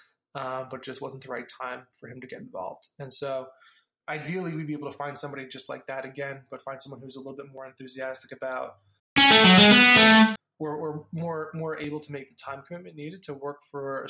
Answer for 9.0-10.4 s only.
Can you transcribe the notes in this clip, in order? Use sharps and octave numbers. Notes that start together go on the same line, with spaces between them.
C#4
A3
F#3
G#3
B3
A3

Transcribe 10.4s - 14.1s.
or, or more more able to make the time commitment needed to work for a